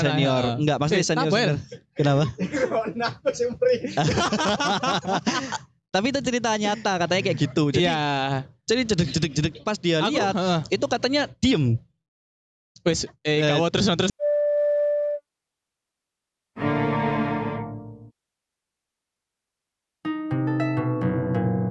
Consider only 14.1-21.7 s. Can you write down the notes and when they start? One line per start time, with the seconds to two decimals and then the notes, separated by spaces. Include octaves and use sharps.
14.21 D5
16.57 A#1 A2 D3 A#3
20.05 D#4
20.31 C3
20.47 A4
20.60 E5
20.77 B2
21.01 F#1
21.34 A#2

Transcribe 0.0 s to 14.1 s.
senior. ah. Enggak, maksudnya Eh, senior. ya? senior. Kenapa? Tapi itu cerita nyata katanya kayak gitu. Jadi Iya. jadi jedek jedek jedek pas dia Aku, lihat heeh. itu katanya diem. Wes, eh, Eh, kawo terus terus.